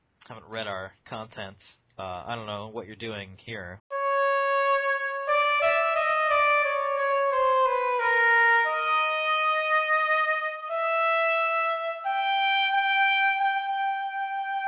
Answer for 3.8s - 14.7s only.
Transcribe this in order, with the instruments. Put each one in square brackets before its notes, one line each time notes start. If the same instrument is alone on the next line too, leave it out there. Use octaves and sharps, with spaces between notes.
[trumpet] C#5
D5
E5
D#5
D5
C#5
C#5
C5
B4
A#4
D#5
E5
G5
G5
G5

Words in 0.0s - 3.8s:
haven't read our content, uh, I don't know what you're doing here.